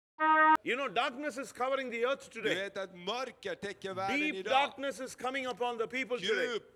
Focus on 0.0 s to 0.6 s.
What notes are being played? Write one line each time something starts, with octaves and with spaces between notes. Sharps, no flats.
D#4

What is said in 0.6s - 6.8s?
You know, darkness is covering the earth Du today. vet att mörker täcker världen Deep idag. darkness is coming upon the people today.